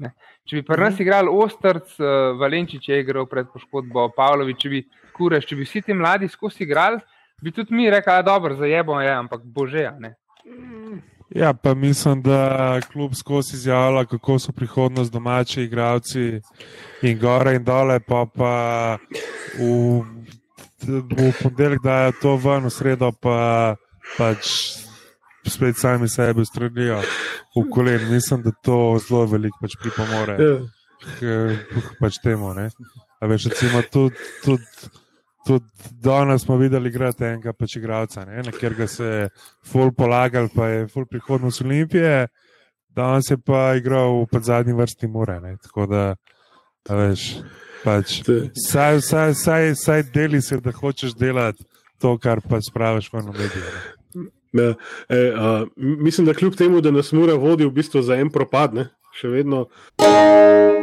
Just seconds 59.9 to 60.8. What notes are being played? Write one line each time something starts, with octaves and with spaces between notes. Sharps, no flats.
G#3 D#4 G#4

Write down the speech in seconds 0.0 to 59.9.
Ne. Če bi pri nas mhm. igrali Ostrc, uh, Valenčič je igral pred poškodbo, Pavlović, če bi Kureš, če bi vsi ti mladi skozi igrali, bi tudi mi rekli, da je dobro, zajebo je, ampak bože. Ne. Ja, pa mislim, da kljub skozi izjavlja, kako so prihodnost domači igravci in gore in dole, pa pa v, v ponedeljek dajo to ven, v sredo pa pač spet sami sebe stradijo v kolen. Mislim, da to zelo veliko pač pripomore ja. k pač temu. Ne? A veš, recimo tudi. Tud, tudi danes smo videli, je enega pač igralca, ker ga se je full polagal, pa je full prihodnost Olimpije, danes je pa igral v zadnji vrsti Mure. Ne? Tako da, veš, pač, saj, saj, saj, saj deli se, da hočeš delati to, kar pa spraviš v medije. Ja, e, a, mislim, da kljub temu, da nas mora voditi v bistvu za en propad, ne, še vedno,